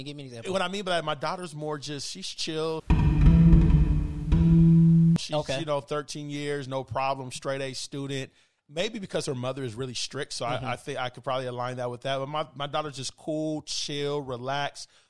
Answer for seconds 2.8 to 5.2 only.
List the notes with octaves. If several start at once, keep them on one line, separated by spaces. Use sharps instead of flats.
E3
D3
D3
E3
D3
E3
D3
E3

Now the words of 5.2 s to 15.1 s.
She's Okay. you know 13 years, no problem, straight A student. Maybe because her mother is really strict, so Mm-hmm. I, I think I could probably align that with that. But my my daughter's just cool, chill, relaxed.